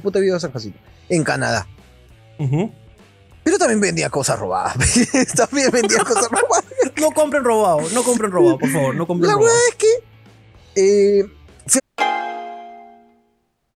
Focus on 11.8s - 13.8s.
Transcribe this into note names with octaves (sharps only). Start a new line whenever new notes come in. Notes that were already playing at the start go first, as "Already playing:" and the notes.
A#3 F4 G#4 G5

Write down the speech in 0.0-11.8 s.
puta vida a San Jacinto. En Canadá. Pero también vendía cosas robadas. también vendía cosas robadas. No compren robado, no compren robado, por favor, no compren La robado. verdad es que eh, fui